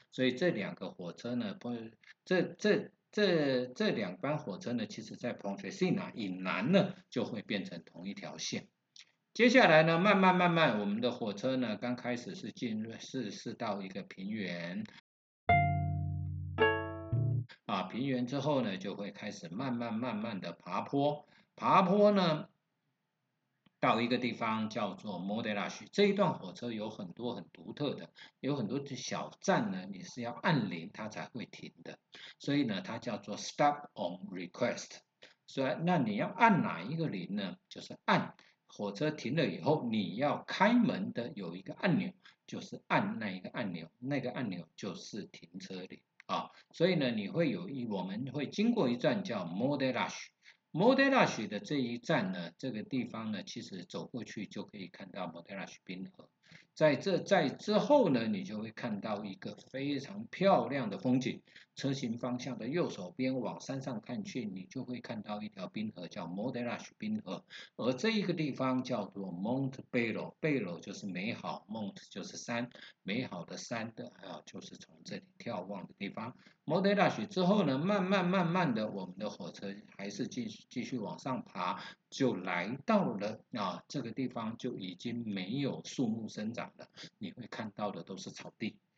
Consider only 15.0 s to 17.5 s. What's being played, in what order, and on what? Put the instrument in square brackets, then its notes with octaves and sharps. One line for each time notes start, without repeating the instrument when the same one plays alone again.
[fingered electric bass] F#2 D3 [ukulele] F5
[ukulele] E4 A4 C#5
[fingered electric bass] A#2 D3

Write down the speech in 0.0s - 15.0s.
所以这两个火车呢，不这这这这两班火车呢，其实在彭爵信纳以南呢，就会变成同一条线。接下来呢，慢慢慢慢，我们的火车呢，刚开始是进入是是到一个平原